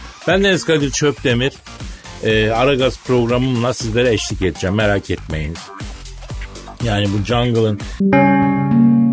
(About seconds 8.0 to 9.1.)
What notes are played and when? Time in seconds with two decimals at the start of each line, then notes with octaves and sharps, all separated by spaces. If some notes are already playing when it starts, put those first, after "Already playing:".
Already playing: G3
8.13 C#3 C#4
8.42 C#3
8.71 A#3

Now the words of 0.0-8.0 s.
Ben Deniz Kadir Çöpdemir. E, Aragaz programımla sizlere eşlik edeceğim merak etmeyiniz. Yani bu jungle'ın